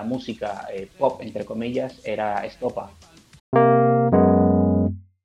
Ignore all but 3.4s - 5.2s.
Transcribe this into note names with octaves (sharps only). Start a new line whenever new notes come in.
C3 A#3
F#2 G#3 B3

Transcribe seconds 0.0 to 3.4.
música eh, pop, entre comillas, era Estopa